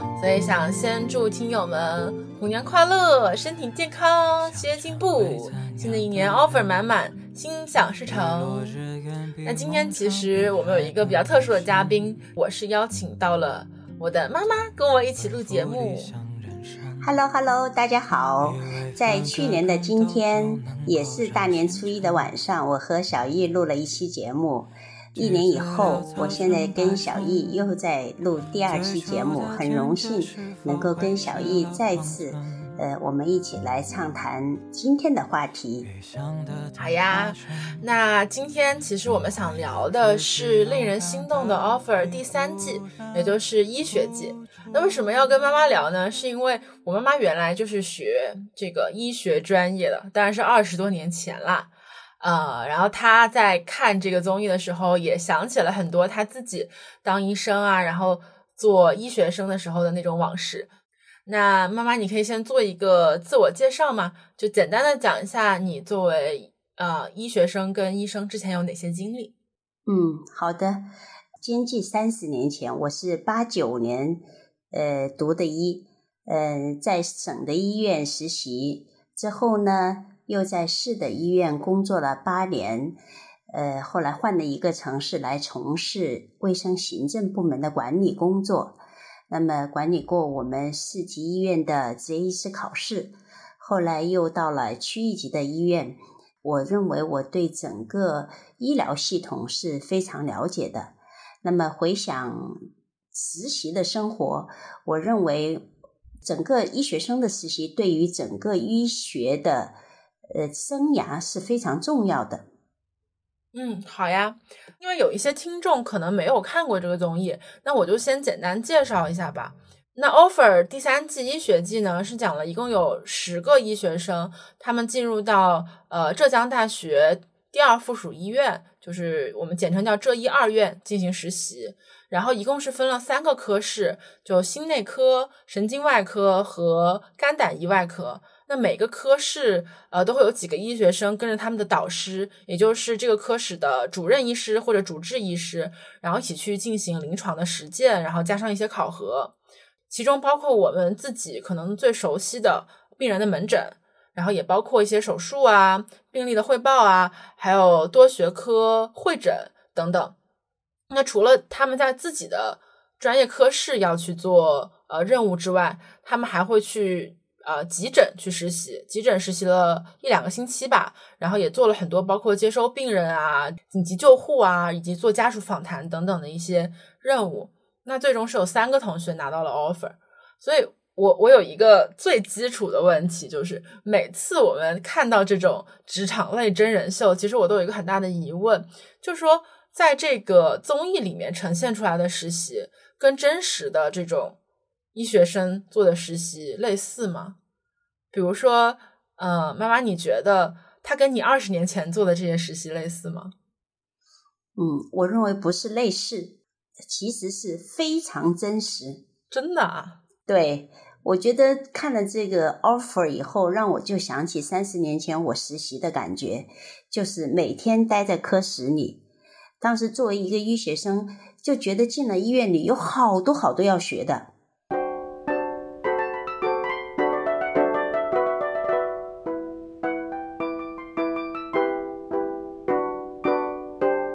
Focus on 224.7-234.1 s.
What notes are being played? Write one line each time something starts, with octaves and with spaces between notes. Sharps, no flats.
D4 F#4 C5 G5
D4 F#4 C5 A5
F#4 A4 C5 B5
A5
B5
E6
F#4 A4 C5 D6
B5
C6
D4 F#4 A4 C5 B5
D5
E5
F#5
D4 F#4 A4 C5 E5
D5
E5
F#4 B4 E5
E5
D5
E5
D5
F#4 B4 E5
E4 B4
E4 B4 F#5
G5
E4 B4 D6
D6
C6
E4 B4 D6
D6
E6
E4 G4 B4 C6
E4 G4 B4
D4 F#4 B4
D4 F#4 B4 D6
D4 G4 C5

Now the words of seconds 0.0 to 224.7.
所以想先祝听友们虎年快乐，身体健康，学业进步，新的一年 offer 满满，心想事成。那今天其实我们有一个比较特殊的嘉宾，我是邀请到了我的妈妈跟我一起录节目。Hello Hello，大家好！在去年的今天，也是大年初一的晚上，我和小易录了一期节目。一年以后，我现在跟小易又在录第二期节目，很荣幸能够跟小易再次。呃，我们一起来畅谈今天的话题。好呀，那今天其实我们想聊的是令人心动的 offer 第三季，也就是医学季。那为什么要跟妈妈聊呢？是因为我妈妈原来就是学这个医学专业的，当然是二十多年前啦。呃，然后她在看这个综艺的时候，也想起了很多她自己当医生啊，然后做医学生的时候的那种往事。那妈妈，你可以先做一个自我介绍吗？就简单的讲一下你作为呃医学生跟医生之前有哪些经历？嗯，好的。经济三十年前，我是八九年呃读的医，呃在省的医院实习之后呢，又在市的医院工作了八年，呃后来换了一个城市来从事卫生行政部门的管理工作。那么管理过我们市级医院的执业医师考试，后来又到了区一级的医院。我认为我对整个医疗系统是非常了解的。那么回想实习的生活，我认为整个医学生的实习对于整个医学的呃生涯是非常重要的。嗯，好呀，因为有一些听众可能没有看过这个综艺，那我就先简单介绍一下吧。那 offer 第三季医学季呢，是讲了一共有十个医学生，他们进入到呃浙江大学 第二附属医院，就是我们简称叫浙医二院进行实习，然后一共是分了三个科室，就心内科、神经外科和肝胆胰外科。那每个科室，呃，都会有几个医学生跟着他们的导师，也就是这个科室的主任医师或者主治医师，然后一起去进行临床的实践，然后加上一些考核，其中包括我们自己可能最熟悉的病人的门诊，然后也包括一些手术啊、病例的汇报啊，还有多学科会诊等等。那除了他们在自己的专业科室要去做呃任务之外，他们还会去。呃，急诊去实习，急诊实习了一两个星期吧，然后也做了很多，包括接收病人啊、紧急救护啊，以及做家属访谈等等的一些任务。那最终是有三个同学拿到了 offer，所以我我有一个最基础的问题，就是每次我们看到这种职场类真人秀，其实我都有一个很大的疑问，就是说在这个综艺里面呈现出来的实习，跟真实的这种。医学生做的实习类似吗？比如说，呃，妈妈，你觉得他跟你二十年前做的这些实习类似吗？嗯，我认为不是类似，其实是非常真实。真的啊？对，我觉得看了这个 offer 以后，让我就想起三十年前我实习的感觉，就是每天待在科室里。当时作为一个医学生，就觉得进了医院里有好多好多要学的。